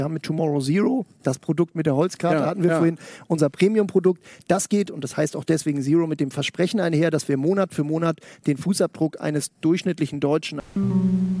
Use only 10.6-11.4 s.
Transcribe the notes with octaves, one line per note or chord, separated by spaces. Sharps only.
G3
B2
F#3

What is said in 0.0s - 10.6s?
haben mit Tomorrow Zero, das Produkt mit der Holzkarte ja, hatten wir ja. vorhin, unser Premium-Produkt. Das geht, und das heißt auch deswegen Zero, mit dem Versprechen einher, dass wir Monat für Monat den Fußabdruck eines durchschnittlichen Deutschen,